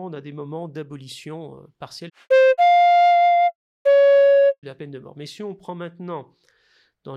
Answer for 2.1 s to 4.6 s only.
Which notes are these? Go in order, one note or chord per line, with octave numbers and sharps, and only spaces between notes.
C5
F5
C#5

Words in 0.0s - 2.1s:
on a des moments d'abolition euh, partielle